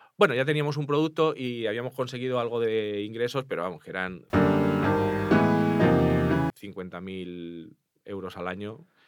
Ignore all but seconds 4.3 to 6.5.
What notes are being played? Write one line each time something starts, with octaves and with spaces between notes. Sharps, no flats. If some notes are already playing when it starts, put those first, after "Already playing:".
F#2 D3 G3 A#3
G#1 G2 D#3
A2 E3 G#3 B3
E2 C3 F3 A#3 D#4
C#3 E3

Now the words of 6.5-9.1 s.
50.000 euros al año